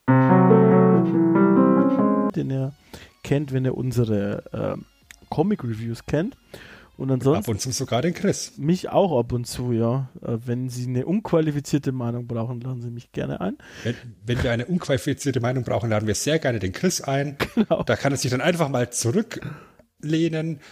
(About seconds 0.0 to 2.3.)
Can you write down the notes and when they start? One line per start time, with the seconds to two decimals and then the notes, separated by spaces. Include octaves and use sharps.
0.08 C3
0.29 F#3
0.50 A3
0.71 F#3
0.93 E3
1.14 E3
1.35 G3
1.56 C4
1.77 C#4
1.99 G#3